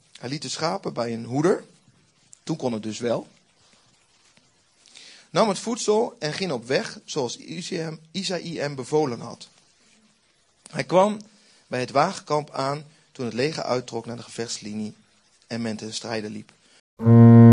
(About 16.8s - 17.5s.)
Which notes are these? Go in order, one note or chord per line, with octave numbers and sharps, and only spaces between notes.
A#2